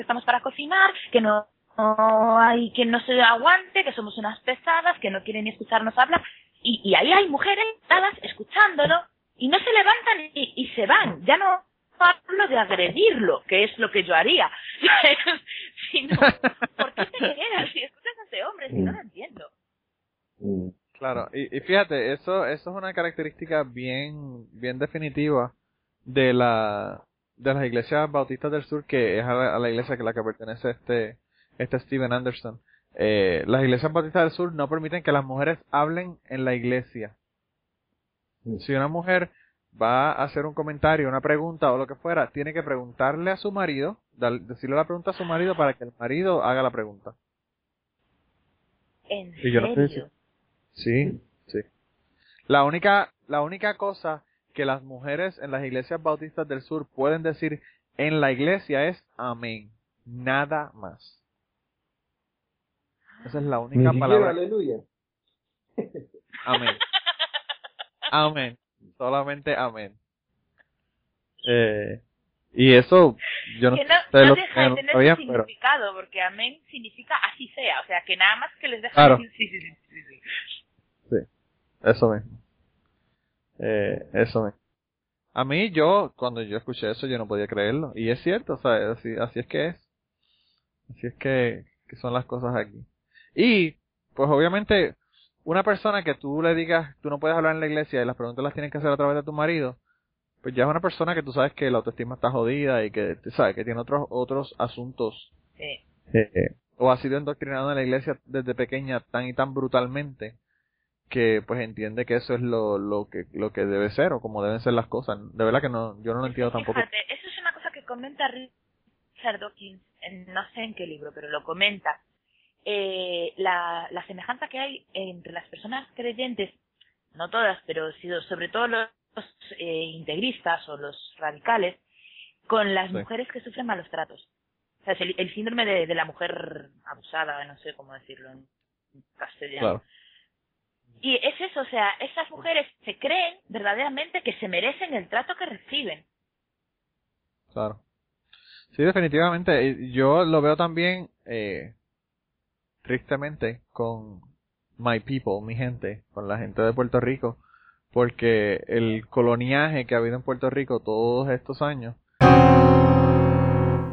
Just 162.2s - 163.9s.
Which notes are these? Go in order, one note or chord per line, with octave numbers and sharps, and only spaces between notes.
E1 C4 C#4 F#4 C5 D#6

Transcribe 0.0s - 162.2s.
estamos para cocinar, que no hay quien no se aguante, que somos unas pesadas, que no quieren ni escucharnos hablar. Y, y ahí hay mujeres dadas escuchándolo y no se levantan y, y se van. Ya no hablo de agredirlo, que es lo que yo haría. Sino, ¿por qué te quedas si escuchas a ese hombre? Si no lo entiendo. Claro, y, y fíjate, eso, eso es una característica bien, bien definitiva de la, de las iglesias bautistas del sur, que es a la, a la iglesia que la que pertenece este, este Steven Anderson. Eh, las iglesias bautistas del sur no permiten que las mujeres hablen en la iglesia. Si una mujer va a hacer un comentario, una pregunta o lo que fuera, tiene que preguntarle a su marido, decirle la pregunta a su marido para que el marido haga la pregunta. ¿En serio? sí, sí. La única, la única cosa que las mujeres en las iglesias bautistas del sur pueden decir en la iglesia es amén. Nada más. Esa es la única palabra. aleluya. Amén. Amén. Solamente amén. Eh, y eso, yo no, que no, no deja de tener significado, porque amén significa así sea, o sea, que nada más que les deja claro. decir sí, sí, sí, sí, sí. Sí, eso mismo. Eh, eso mismo. A mí, yo, cuando yo escuché eso, yo no podía creerlo. Y es cierto, o sea, así, así es que es. Así es que, que son las cosas aquí. Y, pues obviamente, una persona que tú le digas, tú no puedes hablar en la iglesia y las preguntas las tienes que hacer a través de tu marido, pues ya es una persona que tú sabes que la autoestima está jodida y que, sabes, que tiene otros, otros asuntos. Sí. Eh, o ha sido indoctrinado en la iglesia desde pequeña tan y tan brutalmente que pues entiende que eso es lo, lo que lo que debe ser o como deben ser las cosas. De verdad que no, yo no lo entiendo tampoco. Fíjate, eso es una cosa que comenta Richard Dawkins, en, no sé en qué libro, pero lo comenta eh, la, la semejanza que hay entre las personas creyentes, no todas, pero sobre todo los eh, integristas o los radicales, con las mujeres que sufren malos tratos. O sea, es el, síndrome de, de, la mujer abusada, no sé cómo decirlo en castellano. Y es eso, o sea, esas mujeres se creen verdaderamente que se merecen el trato que reciben. Claro. Sí, definitivamente. Yo lo veo también, eh, tristemente con my people, mi gente, con la gente de Puerto Rico, porque el coloniaje que ha habido en Puerto Rico todos estos años